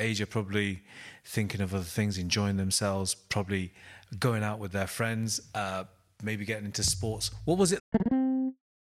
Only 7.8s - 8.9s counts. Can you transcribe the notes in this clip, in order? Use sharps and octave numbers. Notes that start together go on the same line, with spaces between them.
A3
F#3
A#3
C4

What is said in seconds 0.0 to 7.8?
age are probably thinking of other things, enjoying themselves, probably going out with their friends, uh, maybe getting into sports. What was it